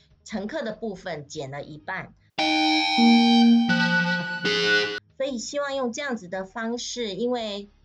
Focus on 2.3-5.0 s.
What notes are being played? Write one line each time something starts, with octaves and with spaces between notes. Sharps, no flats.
D#4 F5 G5
A#3
F3 F#6
D#4 G#4